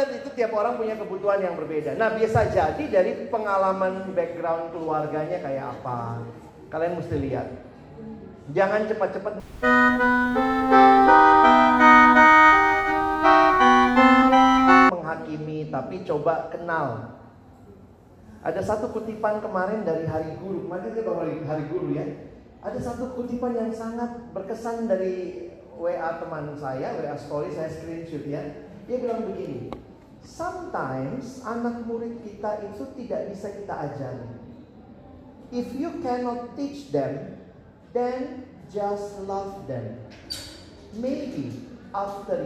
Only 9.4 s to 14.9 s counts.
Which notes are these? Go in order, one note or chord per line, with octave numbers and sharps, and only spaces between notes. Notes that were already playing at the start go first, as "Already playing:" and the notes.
B3 B4 D#5
B3 B4
C4 A4
G4 A4
D#4 B4
B3 E5 G5
D#4 D#5 F#5
D#4 D#5 F#5
G4
D#4
F#4 E5 G5
B3 G5 B5
C4 A5 C6
C4 G5 B5
F#4 F#5 A5